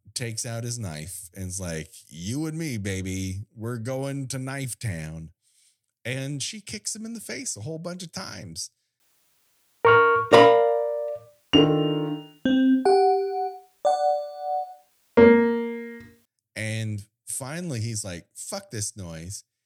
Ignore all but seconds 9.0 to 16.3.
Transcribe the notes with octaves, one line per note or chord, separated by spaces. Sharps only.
A#4 C#6 F6
A#4 D5 F5 B5
D#3 D4 F4 A4 F7
C4
G4 F#5
D5 F#5
A#3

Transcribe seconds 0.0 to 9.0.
takes out his knife and and's like, You and me, baby, we're going to Knife Town. And she kicks him in the face a whole bunch of times.